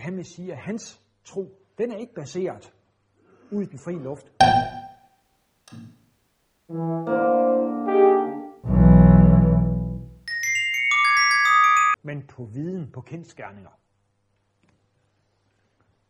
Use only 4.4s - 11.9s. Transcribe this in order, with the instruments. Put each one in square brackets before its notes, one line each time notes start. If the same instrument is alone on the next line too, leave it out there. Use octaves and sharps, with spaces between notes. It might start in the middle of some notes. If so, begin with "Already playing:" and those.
[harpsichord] G5
[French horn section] E3
[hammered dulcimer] D3 A#3 [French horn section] E4 C5
[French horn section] D#4 G#4 [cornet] G4
[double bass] B1 E3
[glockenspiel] A#6
C7
F7
C#7
D6
G#6
B6
G#6
D#6
D7
D#7